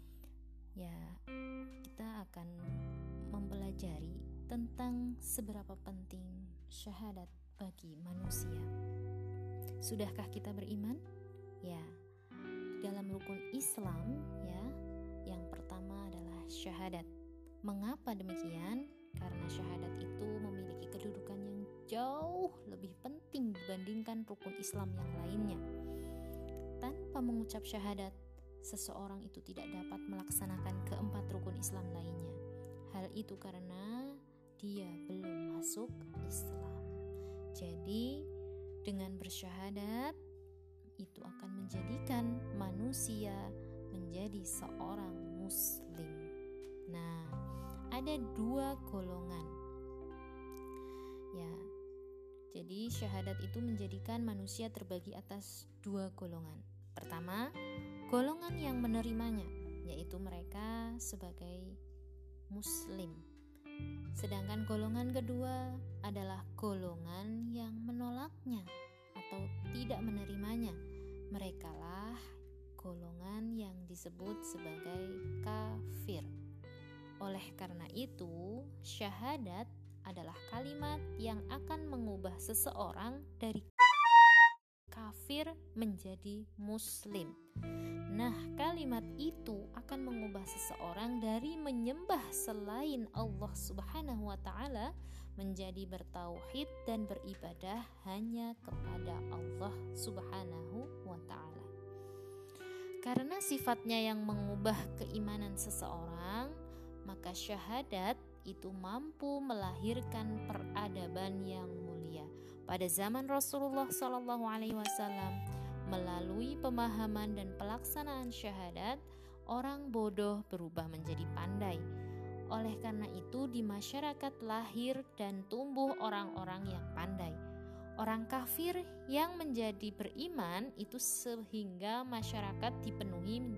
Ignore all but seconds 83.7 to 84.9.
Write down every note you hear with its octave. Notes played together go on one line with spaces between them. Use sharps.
B5
D6
A#5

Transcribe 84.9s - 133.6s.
kafir menjadi muslim. Nah, kalimat itu akan mengubah seseorang dari menyembah selain Allah Subhanahu wa taala menjadi bertauhid dan beribadah hanya kepada Allah Subhanahu wa taala. Karena sifatnya yang mengubah keimanan seseorang, maka syahadat itu mampu melahirkan peradaban yang mulia. Pada zaman Rasulullah Shallallahu alaihi wasallam, Melalui pemahaman dan pelaksanaan syahadat, orang bodoh berubah menjadi pandai. Oleh karena itu, di masyarakat lahir dan tumbuh orang-orang yang pandai. Orang kafir yang menjadi beriman itu sehingga masyarakat dipenuhi